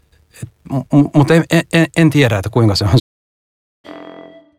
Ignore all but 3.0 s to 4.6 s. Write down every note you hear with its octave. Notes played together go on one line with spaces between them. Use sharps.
F1 D4 D#4 E5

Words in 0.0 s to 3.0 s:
mutta en, en, en tiedä, että kuinka se on